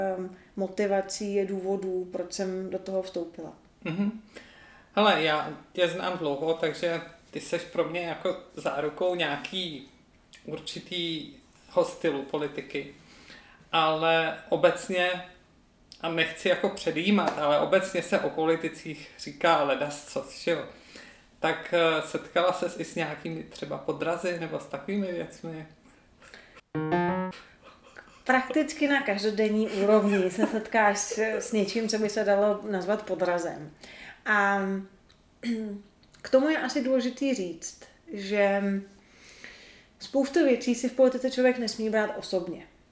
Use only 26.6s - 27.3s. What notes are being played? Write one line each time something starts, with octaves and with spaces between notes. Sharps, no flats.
D#3
F3
F#3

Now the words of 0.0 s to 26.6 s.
um, motivací je důvodů, proč jsem do toho vstoupila. Mm-hmm. Hele, já tě znám dlouho, takže ty seš pro mě jako zárukou nějaký určitý stylu politiky ale obecně, a nechci jako předjímat, ale obecně se o politicích říká ledas co, jo. Tak eh, setkala se i s nějakými třeba podrazy nebo s takovými věcmi?